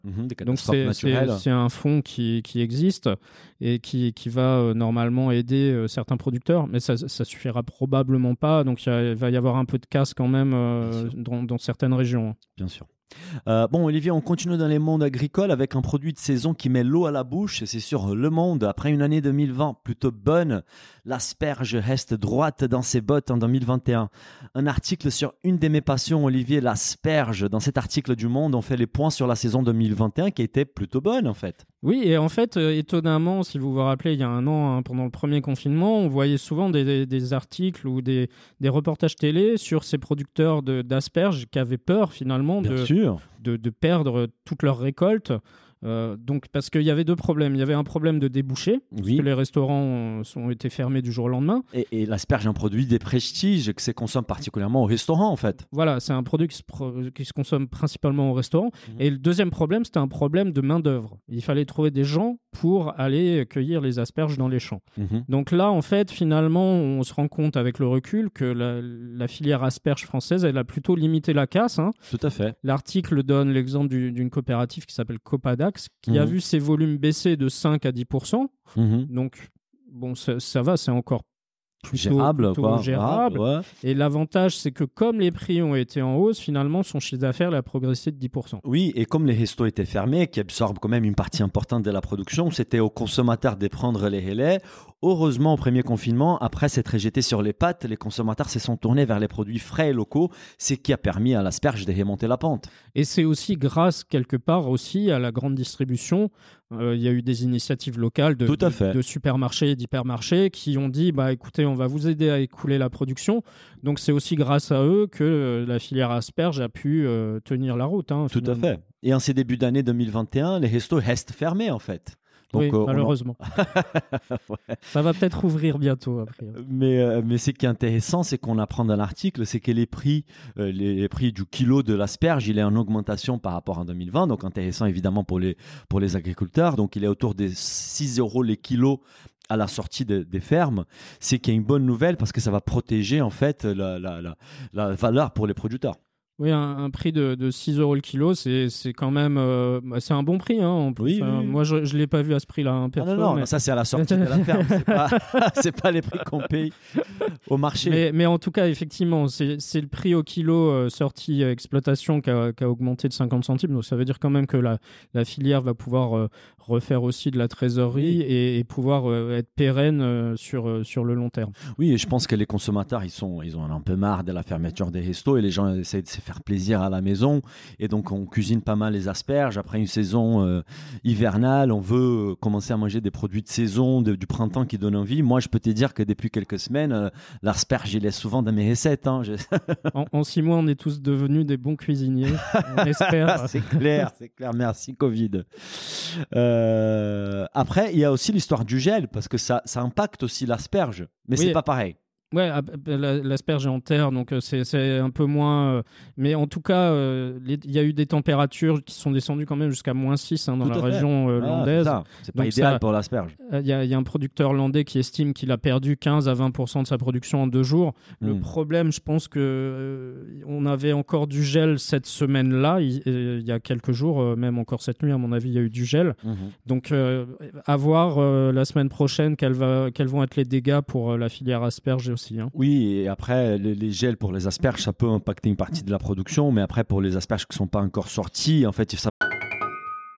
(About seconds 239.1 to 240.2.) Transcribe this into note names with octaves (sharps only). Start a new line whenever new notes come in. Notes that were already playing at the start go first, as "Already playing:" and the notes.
F#6
C7
C#7
D7
D#6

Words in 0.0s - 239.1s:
Mhm, des Donc c'est un fonds qui, qui existe et qui, qui va euh, normalement aider certains producteurs, mais ça, ça suffira probablement pas. Donc il va y avoir un peu de casse quand même dans, dans certaines régions. Bien sûr. Euh, bon, Olivier, on continue dans les mondes agricoles avec un produit de saison qui met l'eau à la bouche. C'est sur Le Monde. Après une année 2020 plutôt bonne, l'asperge reste droite dans ses bottes en 2021. Un article sur une de mes passions, Olivier, l'asperge. Dans cet article du Monde, on fait les points sur la saison 2021 qui était plutôt bonne, en fait. Oui, et en fait, euh, étonnamment, si vous vous rappelez, il y a un an, hein, pendant le premier confinement, on voyait souvent des, des- des articles ou des, des reportages télé sur ces producteurs d'asperges qui avaient peur finalement de perdre toute leur récolte. Euh, donc, parce qu'il y avait deux problèmes. Il y avait un problème de débouché, parce Oui. que les restaurants ont été fermés du jour au lendemain. Et, et l'asperge est un produit des prestiges que se consomme particulièrement au restaurant en fait. Voilà, c'est un produit qui se, pro- qui se consomme principalement au restaurant. Mhm. Et le deuxième problème, c'était un problème de main-d'œuvre. Il fallait trouver des gens pour aller cueillir les asperges dans les champs. Mhm. Donc là, en fait, finalement, on se rend compte avec le recul que la, la filière asperge française, elle a plutôt limité la casse. hein. Tout à fait. L'article donne l'exemple du- d'une coopérative qui s'appelle Copadax, qui a Mhm. vu ses volumes baisser de 5 à 10%. Mhm. Donc, bon, ça, ça va, c'est encore plutôt, Gérable, plutôt quoi. gérable. Ah, ouais. Et l'avantage, c'est que comme les prix ont été en hausse, finalement, son chiffre d'affaires a progressé de 10%. Oui, et comme les restos étaient fermés, qui absorbent quand même une partie importante de la production, c'était aux consommateurs de prendre les relais. Heureusement, au premier confinement, après s'être jeté sur les pattes, les consommateurs se sont tournés vers les produits frais et locaux, ce qui a permis à l'asperge de remonter la pente. Et c'est aussi grâce, quelque part, aussi à la grande distribution. Euh, Il y a eu des initiatives locales de, Tout à de- fait. de supermarchés et d'hypermarchés qui ont dit, bah, écoutez, on va vous aider à écouler la production. Donc c'est aussi grâce à eux que euh, la filière asperge a pu euh, tenir la route. hein, Tout à fait. Et en ces débuts d'année 2021, les restos restent fermés en fait. Oui, euh, en- malheureusement. Ça va peut-être ouvrir bientôt après. Mais, euh, mais ce qui est intéressant, c'est qu'on apprend dans l'article, c'est que les prix, euh, les, les prix du kilo de l'asperge, il est en augmentation par rapport à 2020. Donc intéressant évidemment pour les, pour les agriculteurs. Donc il est autour des 6 euros les kilos à la sortie de- des fermes. C'est qu'il y a une bonne nouvelle parce que ça va protéger en fait la, la, la, la valeur pour les producteurs. Oui, un, un prix de, de 6 euros le kilo, c'est quand même. euh, bah, c'est un bon prix. Hein, en plus. Oui, oui, Enfin, oui. Moi, je ne l'ai pas vu à ce prix-là, hein, Ah non, non, mais- ça c'est à la sortie de la ferme. C'est pas, c'est pas les prix qu'on paye au marché. Mais, mais en tout cas, effectivement, c'est le prix au kilo euh, sorti euh, exploitation qui a, augmenté de 50 centimes. Donc ça veut dire quand même que la, la filière va pouvoir euh, refaire aussi de la trésorerie et, et pouvoir être pérenne sur, sur le long terme. Oui, et je pense que les consommateurs, ils sont, ils ont un peu marre de la fermeture des restos et les gens essaient de se faire plaisir à la maison. Et donc, on cuisine pas mal les asperges. Après une saison euh, hivernale, on veut euh, commencer à manger des produits de saison, de- du printemps qui donnent envie. Moi, je peux te dire que depuis quelques semaines, euh, l'asperge, il est souvent dans mes recettes. Hein. Je- En, en six mois, on est tous devenus des bons cuisiniers. On espère. c'est clair, c'est clair. Merci Covid. Euh, après, il y a aussi l'histoire du gel parce que ça, ça impacte aussi l'asperge, mais Oui. c'est pas pareil. Ouais, la- l'asperge est en terre, donc euh, c'est un peu moins. euh, mais en tout cas, euh, il y a eu des températures qui sont descendues quand même jusqu'à moins 6 hein, dans Tout la région Ah, landaise. c'est pas Donc idéal ça- pour l'asperge. Il y, a- il y a un producteur landais qui estime qu'il a perdu 15 à 20% de sa production en deux jours. Le Hmm. problème, je pense que euh, on avait encore du gel cette semaine-là. Il, il y a quelques jours, euh, même encore cette nuit, à mon avis, il y a eu du gel. Mhm. Donc, euh, à voir la semaine prochaine quels, va- quels vont être les dégâts pour la filière asperge aussi. hein. Oui, et après, les, les gels pour les asperges, ça peut impacter une partie de la production, mais après, pour les asperges qui sont pas encore sortis, en fait, ça